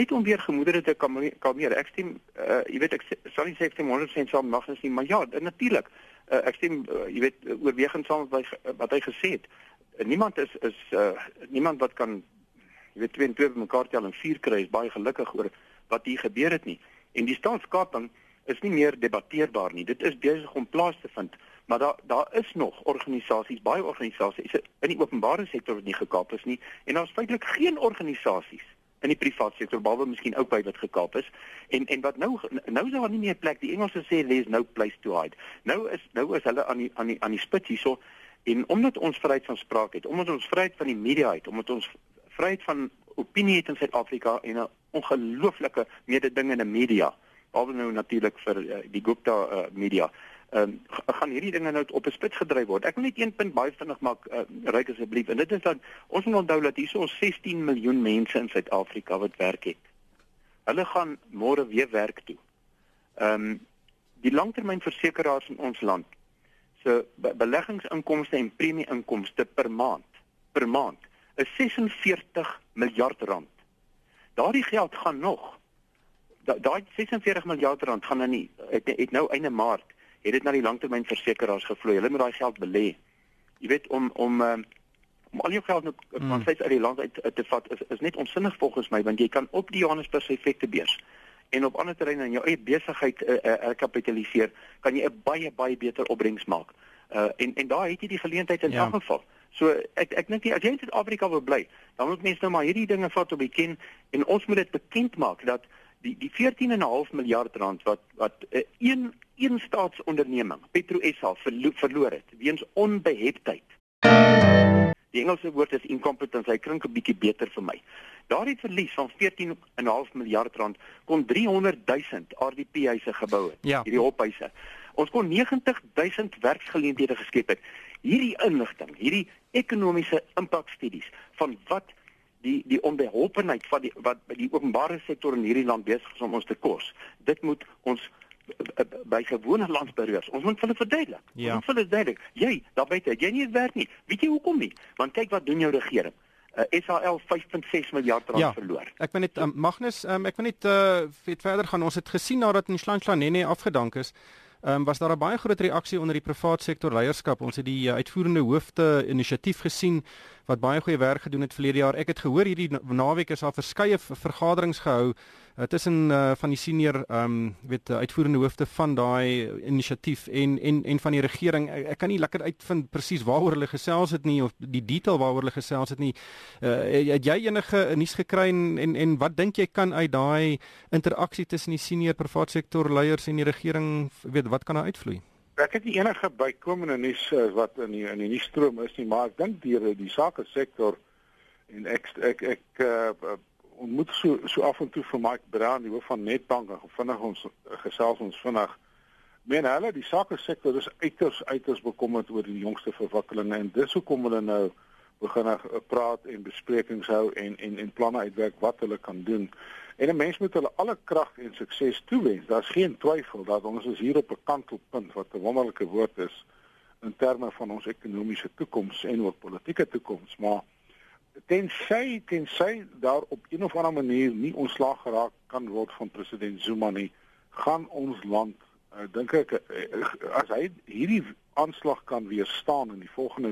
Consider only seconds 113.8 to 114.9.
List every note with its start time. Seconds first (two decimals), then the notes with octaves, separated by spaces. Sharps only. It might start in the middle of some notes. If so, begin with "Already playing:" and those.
114.05 B2 A3 A#3 D4 A4 D#5 E5
114.41 G2 E3 A4